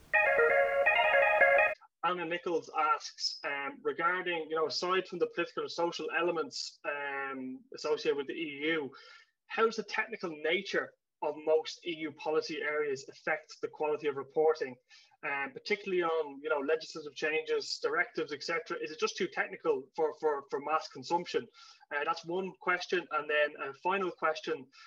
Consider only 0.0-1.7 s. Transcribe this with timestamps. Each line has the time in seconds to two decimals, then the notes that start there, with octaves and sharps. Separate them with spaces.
0.14 D#5 G#5
0.26 C#5 F5
0.38 A#4 D#5
0.50 C#5 F5
0.86 D#5 G#5
0.95 F5 A#5
1.04 D#5 G#5
1.13 C#5 F5
1.22 D#5 G#5
1.41 C#5 F5
1.58 D#5 G#5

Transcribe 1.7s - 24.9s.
Anna Nichols asks um, regarding, you know, aside from the political and social elements um, associated with the EU, how's the technical nature of most EU policy areas affect the quality of reporting, um, particularly on you know legislative changes, directives, etc. Is it just too technical for for, for mass consumption? Uh, that's one question, and then a final question